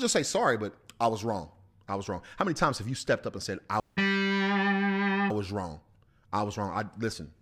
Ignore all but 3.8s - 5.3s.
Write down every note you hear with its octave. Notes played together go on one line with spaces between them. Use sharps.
G3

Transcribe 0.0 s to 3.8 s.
just say sorry, but I was wrong. I was wrong. How many times have you stepped up and said, I